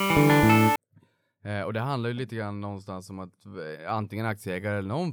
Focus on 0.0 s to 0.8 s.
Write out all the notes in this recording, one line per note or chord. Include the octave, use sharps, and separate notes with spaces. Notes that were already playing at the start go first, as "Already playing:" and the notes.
Already playing: G3
E3
D3
D4
A2
A4